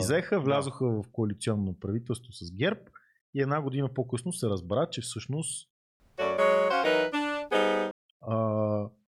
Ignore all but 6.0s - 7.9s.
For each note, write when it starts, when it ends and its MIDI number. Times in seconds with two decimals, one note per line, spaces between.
6.19 6.32 42
6.19 6.32 57
6.19 6.32 66
6.19 6.32 73
6.19 6.32 74
6.38 6.70 54
6.38 6.70 56
6.38 6.70 73
6.71 6.82 61
6.71 6.82 66
6.71 6.82 72
6.71 6.82 77
6.84 7.05 52
6.84 7.05 54
6.84 7.05 63
6.84 7.05 70
6.84 7.05 71
7.13 7.40 62
7.52 7.87 55
7.52 7.87 59
7.52 7.87 63
7.52 7.87 68
7.52 7.87 72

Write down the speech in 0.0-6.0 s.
взеха, влязоха в коалиционно правителство с ГЕРБ и една година по-късно се разбра, че всъщност